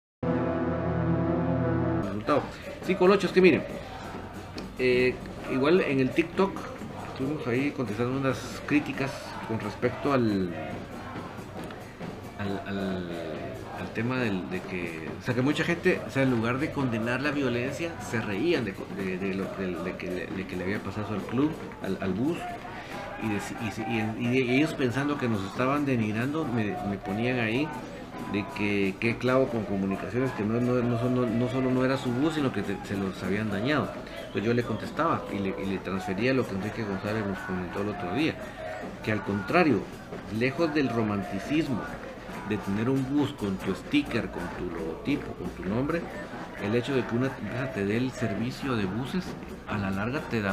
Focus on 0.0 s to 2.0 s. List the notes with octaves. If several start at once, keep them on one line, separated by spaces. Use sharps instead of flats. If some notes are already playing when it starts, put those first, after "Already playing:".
F2 B2 E3